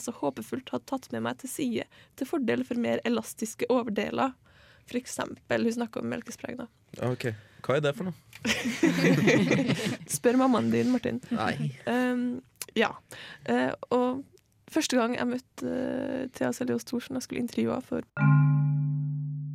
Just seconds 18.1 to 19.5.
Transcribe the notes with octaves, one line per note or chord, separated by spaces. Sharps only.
D3 G#3 C4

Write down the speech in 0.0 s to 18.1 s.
jeg så håpefullt hadde tatt med meg til side, til fordel for mer elastiske overdeler. For eksempel, hun snakker om melkespreng, da. Ok. Hva er det for noe? Spør mammaen din, Martin. Nei. Um, ja. Uh, og første gang jeg møtte uh, Thea Seljås Thorsen, jeg skulle intervjue henne for